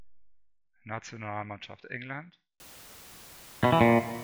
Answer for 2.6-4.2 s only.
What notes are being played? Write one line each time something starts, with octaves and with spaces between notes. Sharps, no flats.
B2
E3
A#2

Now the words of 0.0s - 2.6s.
Nationalmannschaft England